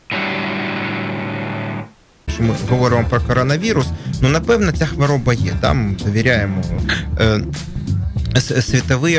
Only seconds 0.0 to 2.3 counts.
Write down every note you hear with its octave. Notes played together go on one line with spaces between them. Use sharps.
A2 D3 F#3 G3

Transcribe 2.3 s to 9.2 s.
що ми говоримо про коронавірус, ну напевно, ця хвороба є. Там довіряємо. Е, Світовий